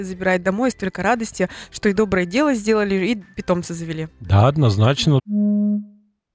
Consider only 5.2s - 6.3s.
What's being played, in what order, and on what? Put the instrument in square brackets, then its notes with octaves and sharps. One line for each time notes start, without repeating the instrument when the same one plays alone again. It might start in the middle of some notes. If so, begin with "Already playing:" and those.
[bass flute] G#3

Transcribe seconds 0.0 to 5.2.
забирает домой, столько радости, что и доброе дело сделали, и питомца завели. Да, однозначно